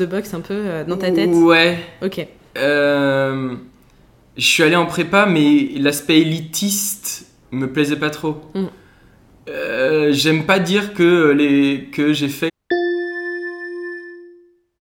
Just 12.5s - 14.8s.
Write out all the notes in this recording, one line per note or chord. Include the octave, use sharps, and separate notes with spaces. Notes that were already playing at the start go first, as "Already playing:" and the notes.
F4 A6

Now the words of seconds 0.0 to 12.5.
the box un peu euh, dans ta tête? Ouais. Ok. Euh, je suis allé en prépa, mais l'aspect élitiste me plaisait pas trop. Mm. Euh, J'aime pas dire que, les, que j'ai fait